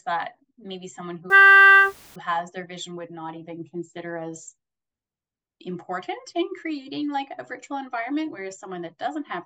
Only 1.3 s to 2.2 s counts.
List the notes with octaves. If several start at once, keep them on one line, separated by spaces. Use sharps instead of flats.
G4